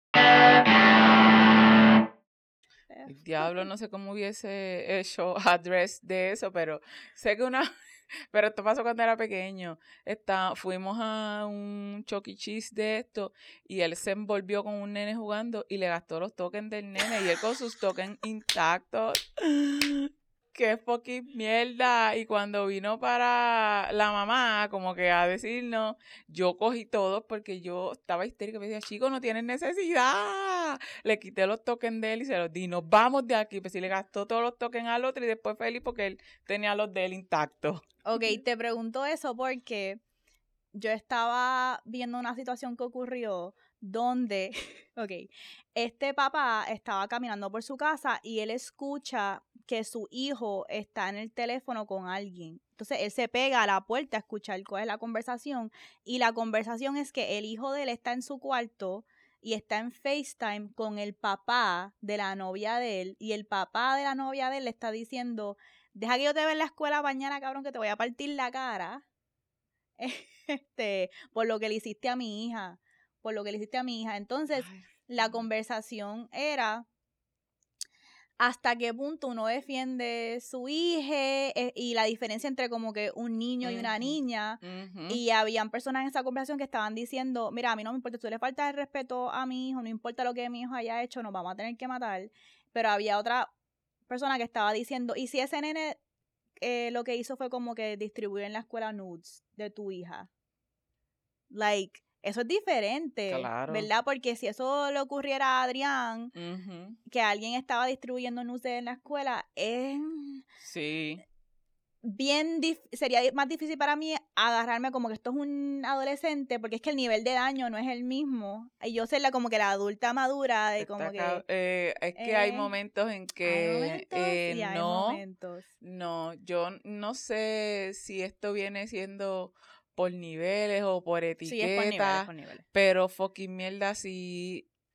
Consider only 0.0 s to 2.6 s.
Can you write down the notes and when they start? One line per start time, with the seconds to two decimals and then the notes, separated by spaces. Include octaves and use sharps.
0.15 D3 B3
0.67 A2 G3